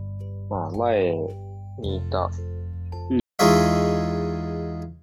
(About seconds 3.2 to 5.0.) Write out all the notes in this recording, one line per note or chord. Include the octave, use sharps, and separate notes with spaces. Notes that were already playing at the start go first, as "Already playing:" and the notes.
E2 G#3 D#4 F4 C#5 E5